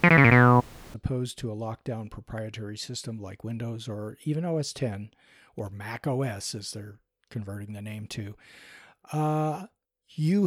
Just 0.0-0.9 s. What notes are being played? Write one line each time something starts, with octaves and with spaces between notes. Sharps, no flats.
F3
E3
C#3
A#2
B2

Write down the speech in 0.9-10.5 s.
opposed to a lockdown proprietary system like Windows or even OS 10 or Mac OS, as they're converting the name to, uh, you